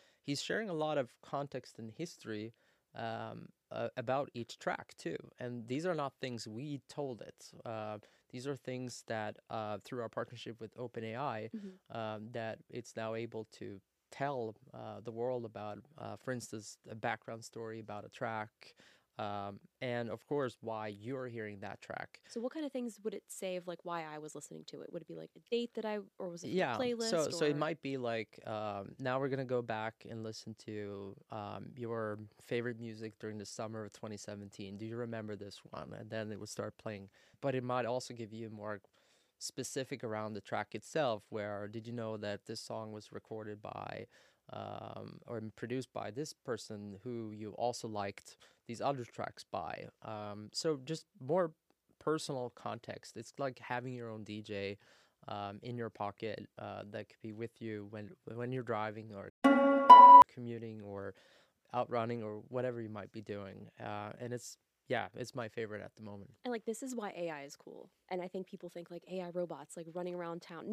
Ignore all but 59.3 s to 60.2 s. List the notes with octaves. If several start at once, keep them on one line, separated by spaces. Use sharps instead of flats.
C#4
B5